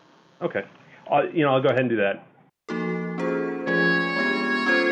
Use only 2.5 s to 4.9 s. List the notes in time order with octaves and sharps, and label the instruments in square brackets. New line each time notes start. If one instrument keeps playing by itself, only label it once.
[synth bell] F3 A#3 D#4 F#4 A4
A#3 C#4 F4 G#4 C5
[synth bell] F3 A3 C#4 F4 G#4 [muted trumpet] C#5
[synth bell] G#3 B3 D4 G4
C#4 F4 A4 C5